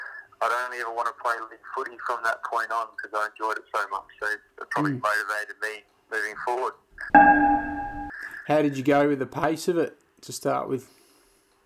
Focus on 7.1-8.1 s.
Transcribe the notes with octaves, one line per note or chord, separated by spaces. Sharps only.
D4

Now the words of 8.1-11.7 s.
How did you go with the pace of it to start with?